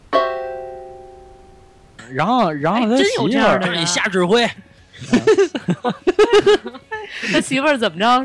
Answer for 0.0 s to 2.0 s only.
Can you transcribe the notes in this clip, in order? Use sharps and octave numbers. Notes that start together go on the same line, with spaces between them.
F#4 G4 C5 E5